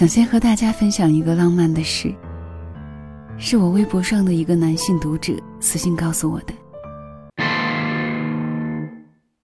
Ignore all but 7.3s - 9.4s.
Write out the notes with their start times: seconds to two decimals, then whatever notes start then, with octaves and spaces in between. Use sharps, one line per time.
7.39 D#3 A#3 A4 B4 C5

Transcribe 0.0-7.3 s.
想先和大家分享一个浪漫的事，是我微博上的一个男性读者私信告诉我的。